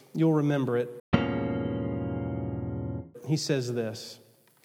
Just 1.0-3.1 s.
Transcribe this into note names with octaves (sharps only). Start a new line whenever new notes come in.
E2 G#2 B2 F3 A#3 C#4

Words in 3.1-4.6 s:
He says this